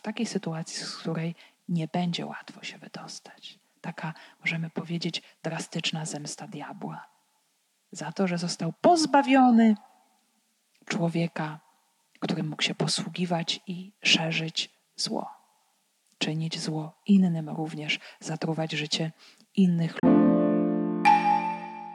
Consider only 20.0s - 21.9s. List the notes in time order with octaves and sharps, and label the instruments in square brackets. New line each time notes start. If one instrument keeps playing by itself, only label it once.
[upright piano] F3 A3 D4
[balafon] G#5 A5